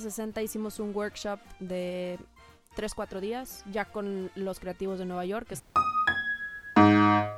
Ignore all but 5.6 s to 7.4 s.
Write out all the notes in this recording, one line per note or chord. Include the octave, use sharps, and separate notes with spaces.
D#6
G#6
G#2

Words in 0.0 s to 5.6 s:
60 hicimos un workshop de 3, 4 días, ya con los creativos de Nueva York, que es